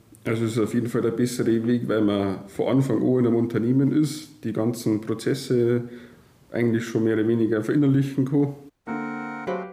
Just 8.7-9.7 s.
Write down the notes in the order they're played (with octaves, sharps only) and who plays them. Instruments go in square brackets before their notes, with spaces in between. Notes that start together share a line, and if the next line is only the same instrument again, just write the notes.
[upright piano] D3 A#3 [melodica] C4 A#4 F#5
[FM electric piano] F#3 [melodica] G#3 A3 C4 [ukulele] G4 B4 C5 [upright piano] F5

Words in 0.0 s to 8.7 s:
Also es ist auf jeden Fall der bessere Weg, weil man von Anfang an in einem Unternehmen ist, die ganzen Prozesse eigentlich schon mehr oder weniger verinnerlichen kann